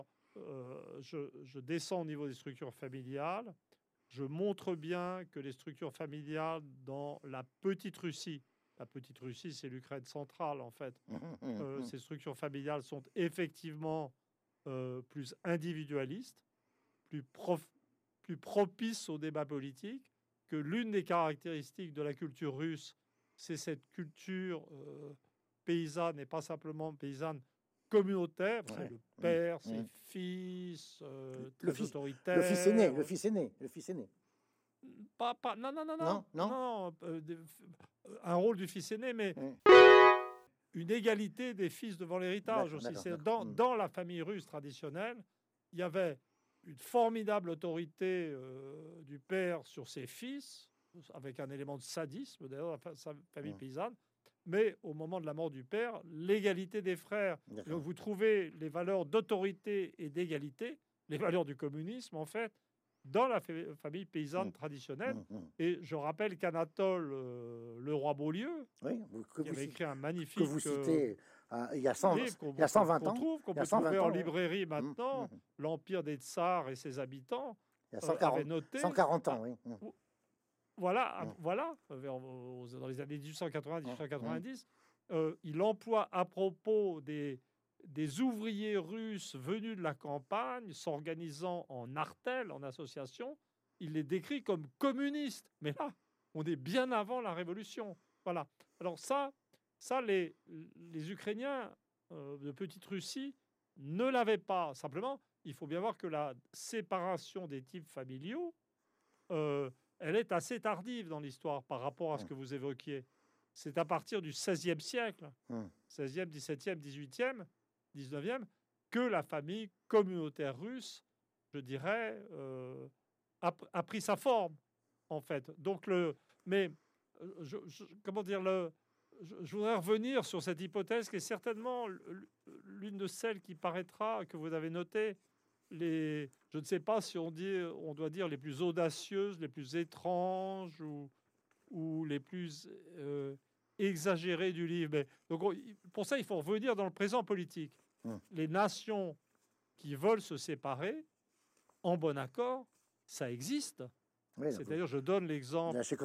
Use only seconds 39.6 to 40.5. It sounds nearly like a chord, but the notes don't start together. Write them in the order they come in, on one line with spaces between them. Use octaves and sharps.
G#4 F#4 B4 D#5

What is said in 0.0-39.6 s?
Euh, je, descends au niveau des structures familiales. Je montre bien que les structures familiales dans la petite Russie, la petite Russie, c'est l'Ukraine centrale en fait, mmh, mmh, euh, mmh. ces structures familiales sont effectivement euh, plus individualistes, plus, plus propices au débat politique, que l'une des caractéristiques de la culture russe, c'est cette culture paysanne et pas simplement paysanne communautaire. Le père, ses fils, euh, le fils autoritaire. Le fils aîné, le fils aîné, le fils aîné. Pas, pas, non, non, non, non, non, euh, un rôle du fils aîné, mais